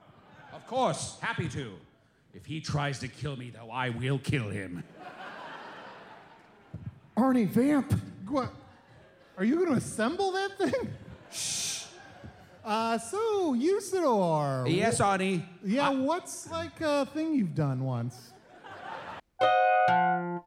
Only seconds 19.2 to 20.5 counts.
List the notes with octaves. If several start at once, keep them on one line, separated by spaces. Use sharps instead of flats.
C5 D#5 F#5
F3